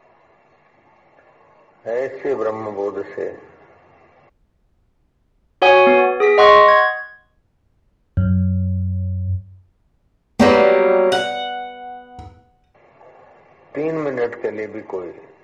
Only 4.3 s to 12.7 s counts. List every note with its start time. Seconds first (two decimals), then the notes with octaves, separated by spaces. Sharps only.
5.62 F#4 C#5 F#5 G#5 D#6
5.87 B3
6.20 G#4 D#6 B6
6.38 D#5 F#5 C6 C#6 D#6 F#6
6.68 G#6
8.17 F#2
10.40 F#3 G3 A#3 B3
11.12 F#5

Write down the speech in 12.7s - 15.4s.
तीन मिनट के लिए भी कोई